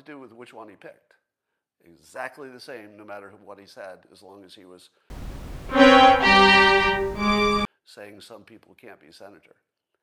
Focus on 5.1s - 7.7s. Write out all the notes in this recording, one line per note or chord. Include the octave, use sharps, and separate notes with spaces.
C4 C#4 B4 C#5 G5
G3 G4 A#5
G#3 D6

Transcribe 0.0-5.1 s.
do with which one he picked. Exactly the same, no matter what he said, as long as he was